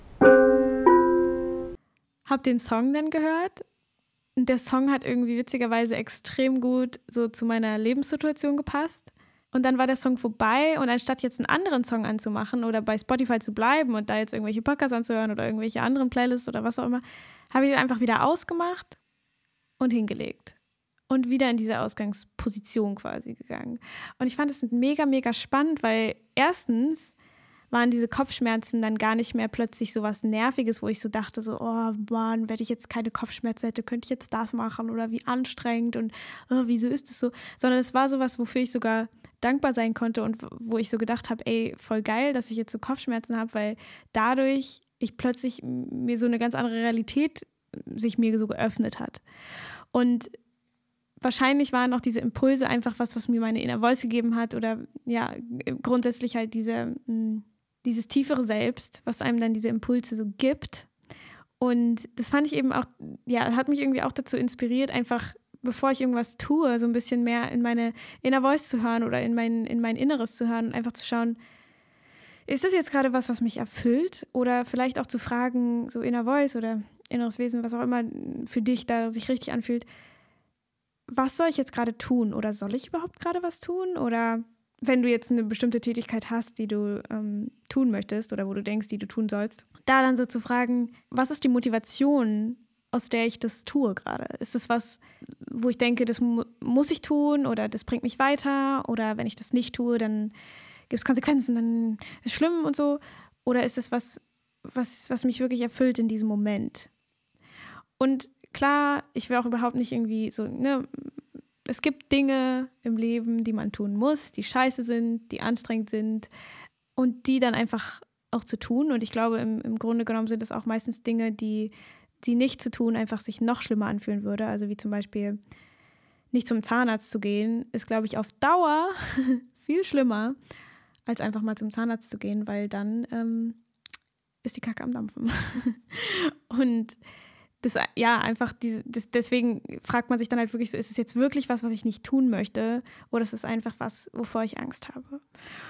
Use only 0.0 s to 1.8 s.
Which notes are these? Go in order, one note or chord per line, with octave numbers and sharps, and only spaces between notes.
C4 C#4 G#4 C5
F4 C5